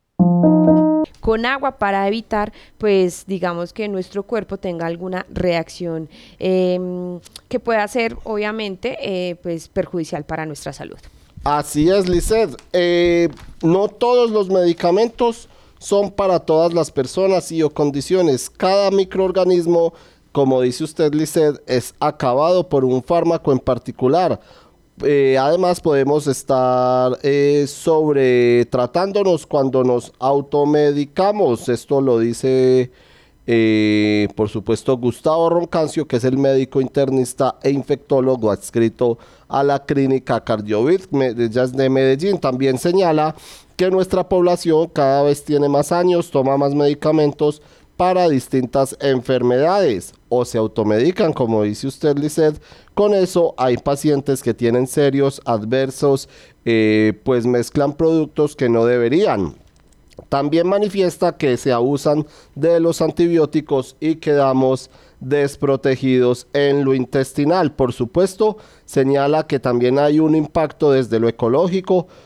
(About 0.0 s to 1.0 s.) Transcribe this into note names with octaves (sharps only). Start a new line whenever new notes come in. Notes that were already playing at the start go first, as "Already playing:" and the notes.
F3
D#4
D#4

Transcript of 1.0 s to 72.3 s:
con agua para evitar, pues, digamos que nuestro cuerpo tenga alguna reacción em, que pueda ser, obviamente, eh, pues, perjudicial para nuestra salud. Así es, Lisset. Eh, no todos los medicamentos son para todas las personas y o condiciones. Cada microorganismo, como dice usted, Lisset, es acabado por un fármaco en particular. Eh, además, podemos estar eh, sobre tratándonos cuando nos automedicamos. Esto lo dice eh, por supuesto, Gustavo Roncancio, que es el médico internista e infectólogo adscrito a la clínica Cardiovid de Medellín, también señala que nuestra población cada vez tiene más años, toma más medicamentos para distintas enfermedades o se automedican, como dice usted, Lisset. Con eso hay pacientes que tienen serios adversos, eh, pues mezclan productos que no deberían. También manifiesta que se abusan de los antibióticos y quedamos desprotegidos en lo intestinal. Por supuesto, señala que también hay un impacto desde lo ecológico